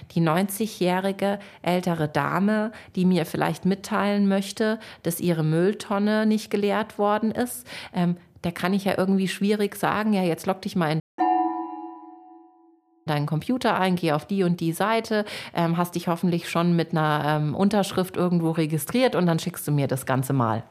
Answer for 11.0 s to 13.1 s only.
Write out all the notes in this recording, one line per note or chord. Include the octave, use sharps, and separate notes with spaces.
D#4 E4 F#5 G#5 B5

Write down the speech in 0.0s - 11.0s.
Die 90-jährige ältere Dame, die mir vielleicht mitteilen möchte, dass ihre Mülltonne nicht geleert worden ist, ähm, da kann ich ja irgendwie schwierig sagen, ja, jetzt log dich mal in